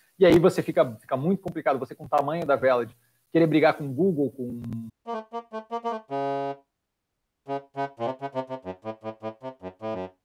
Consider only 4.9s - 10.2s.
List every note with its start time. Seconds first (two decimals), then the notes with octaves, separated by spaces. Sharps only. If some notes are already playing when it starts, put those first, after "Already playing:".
5.07 A#3
5.13 A3
5.33 A#3
5.53 A3
5.71 A#3
5.84 A#3
5.91 A3
6.10 C#3
7.48 C#3
7.76 C#3
7.99 A#2
8.05 C3
8.21 C#3
8.35 C3
8.49 C3
8.65 F#2
8.84 A2
9.03 A2
9.23 A2
9.43 C3
9.62 F#2
9.82 A2
9.93 F#2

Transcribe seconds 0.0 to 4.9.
e aí você fica, fica muito complicado, você com o tamanho da Valid, querer brigar com Google, com